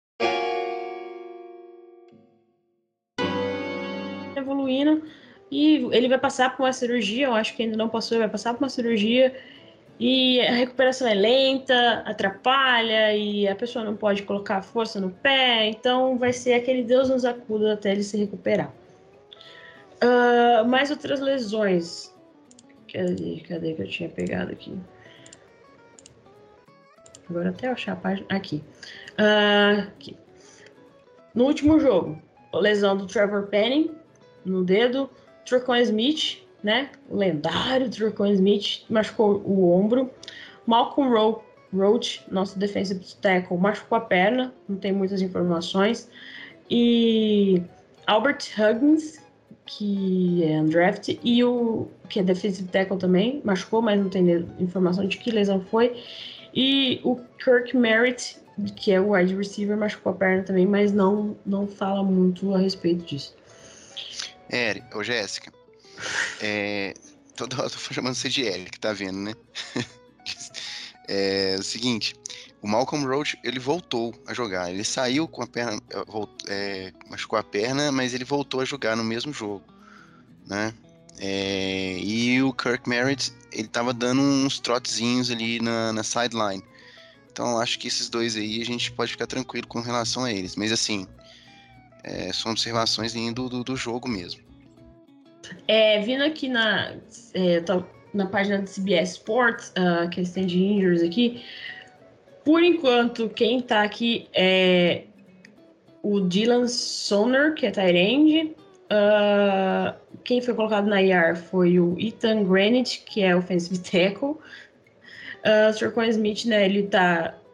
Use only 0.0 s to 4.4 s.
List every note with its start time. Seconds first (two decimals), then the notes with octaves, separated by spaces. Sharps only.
0.20 A#3 C#4 F4 F#4 G#5
3.18 G2 F3 C4 C#4 B4 C#5